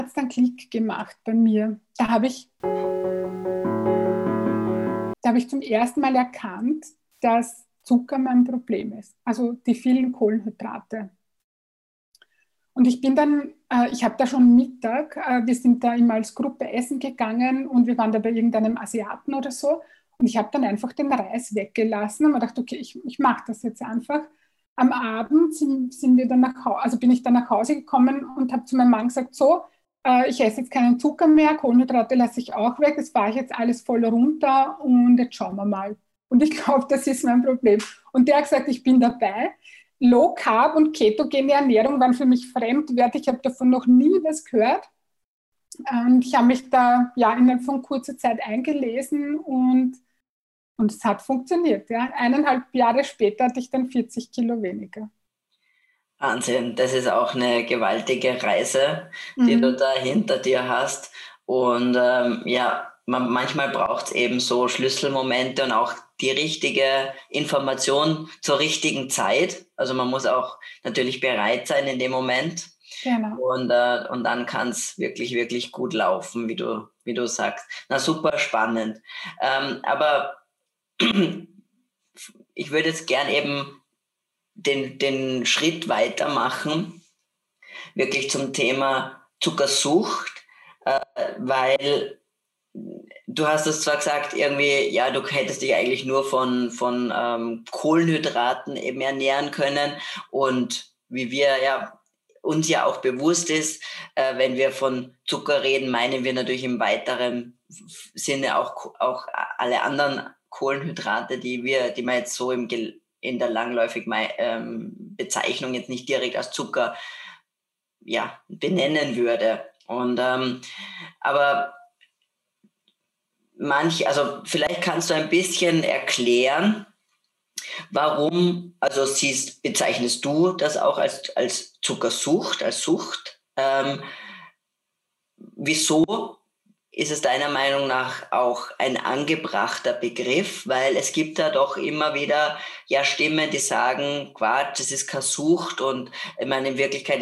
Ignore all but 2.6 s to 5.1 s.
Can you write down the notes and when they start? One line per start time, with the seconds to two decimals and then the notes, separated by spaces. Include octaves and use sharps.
2.63 F#3 G#4
2.84 F#3
3.04 F#3
3.24 F#3
3.45 F#3
3.65 A2
3.86 F#3 G#4
4.06 F#3
4.26 A2
4.46 A2
4.66 F#3
4.87 A2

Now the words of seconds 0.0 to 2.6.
hat es dann Klick gemacht bei mir. Da habe ich,